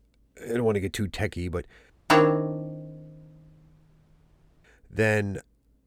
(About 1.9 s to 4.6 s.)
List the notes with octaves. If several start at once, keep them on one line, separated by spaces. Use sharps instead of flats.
D#3 C4 D4 E4 C#5 A#5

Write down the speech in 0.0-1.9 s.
I don't want to get too techy, but